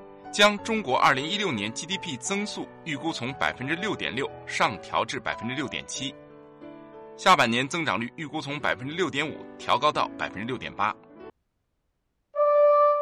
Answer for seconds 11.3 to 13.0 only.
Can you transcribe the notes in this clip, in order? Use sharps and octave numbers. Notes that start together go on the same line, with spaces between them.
D5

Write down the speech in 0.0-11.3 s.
将中国二零一六年 GDP 增速预估从百分之六点六上调至百分之六点七，下半年增长率预估从百分之六点五调高到百分之六点八。